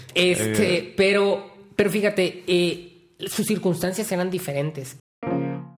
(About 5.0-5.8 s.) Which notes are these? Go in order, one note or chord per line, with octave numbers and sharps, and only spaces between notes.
C#3 F3 A#3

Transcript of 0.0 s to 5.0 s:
Este, pero pero fíjate, eh, sus circunstancias eran diferentes.